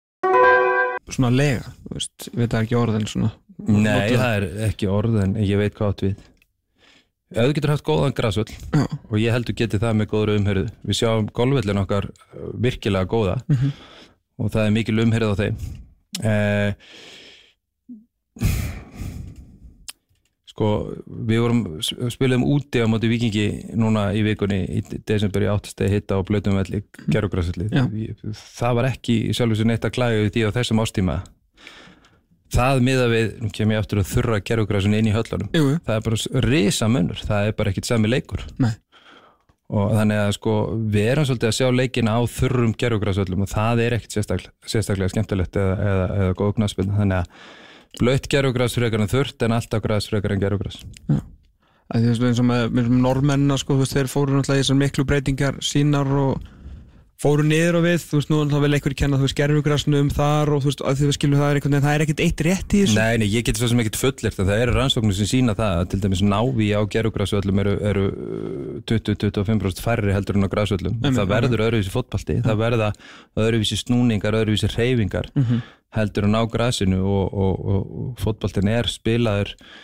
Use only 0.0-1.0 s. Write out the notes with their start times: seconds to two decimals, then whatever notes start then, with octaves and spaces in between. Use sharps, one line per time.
0.23 F#4
0.33 B4
0.43 G5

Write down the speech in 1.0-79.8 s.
svona lega þú veist, veit það er ekki orðin svona Nei, það er ekki orð en ég veit hvað átt við Ef þú getur haft góðan græsvöll Já. og ég held þú getið það með góður umhörðu við sjáum golfvellin okkar virkilega góða Mhm. og það er mikil umhörð á þeim eh, Sko, við vorum spilum úti á móti vikingi núna í vikunni í desember í áttastegi hitta á blötum velli, gerugræsvelli Já. það var ekki í sjálf þessu neitt að klæða við því á þessum ástíma það miða við, nú kem ég aftur að þurra gerugræsun inn í höllunum. Jú, það er bara risa munur, það er bara ekkit sami leikur. Nei. og þannig að sko við erum svolítið að sjá leikina á þurrum gerugræsvöllum og það er ekkit sérstaklega, sérstaklega skemmtilegt eða, eða, eða góð blöytt gerugræs frekar en þurrt en alltaf græs frekar en gerugræs að því þú veist eins og með, með normennina sko, þeir fóru náttúrulega í þessar miklu breytingar sínar og fóru niður og við, þú veist, nú þá vil einhver kenna þú veist, gerfugrasnum þar og þú veist, að því við skilum það er einhvern veginn, það er ekkert eitt rétt í þessu. Nei, nei, ég geti svo sem ekkit fullirt en það eru rannsóknir sem sína það að til dæmis návi á gerugræsvöllum eru, eru uh, 20-25% færri heldur en á græsvöllum Einmitt, það verður öðruvísi fótbalti, það verða öðruvísi snúningar, öðruvísi reyfingar heldur en á græsinu og, og, og, og fótbaltin er spilaður